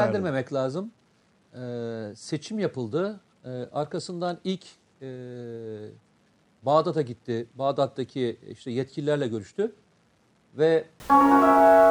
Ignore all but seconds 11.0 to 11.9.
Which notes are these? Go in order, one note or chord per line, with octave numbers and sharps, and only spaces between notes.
C#4
A#4
F#4
E5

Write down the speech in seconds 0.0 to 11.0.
değerlendirmemek lazım. E, seçim yapıldı. E, arkasından ilk e, Bağdat'a gitti. Bağdat'taki işte yetkililerle görüştü. Ve